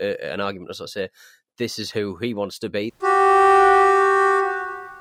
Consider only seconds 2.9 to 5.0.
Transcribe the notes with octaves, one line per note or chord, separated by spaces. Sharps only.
F#4 G4